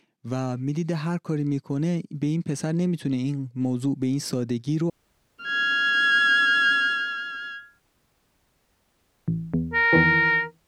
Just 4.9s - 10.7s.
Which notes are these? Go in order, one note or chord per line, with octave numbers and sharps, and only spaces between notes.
F6 G#6
A1
E2
A#4
E2 D#3 E3